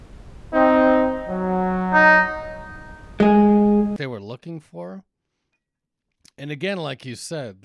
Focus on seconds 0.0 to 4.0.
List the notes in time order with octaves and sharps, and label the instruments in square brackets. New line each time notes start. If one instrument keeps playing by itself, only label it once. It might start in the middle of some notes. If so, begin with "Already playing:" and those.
[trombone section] C4 D#4
F#3
[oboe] D#4
[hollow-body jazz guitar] G#3 G#4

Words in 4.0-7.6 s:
they were looking for? And again, like you said,